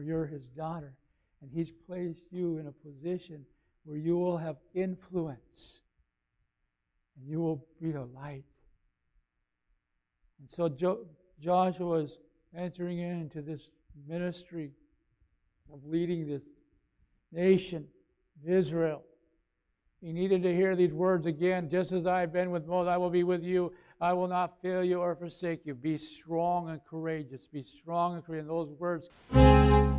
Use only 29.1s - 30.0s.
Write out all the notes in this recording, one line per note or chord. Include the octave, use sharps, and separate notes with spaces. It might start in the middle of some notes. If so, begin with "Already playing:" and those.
C#2 C4 G#4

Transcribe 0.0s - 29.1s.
you're His daughter, and He's placed you in a position where you will have influence and you will be a light. And so jo- Joshua is entering into this ministry of leading this nation Israel. He needed to hear these words again. Just as I have been with Moses, I will be with you. I will not fail you or forsake you. Be strong and courageous. Be strong and courageous. And those words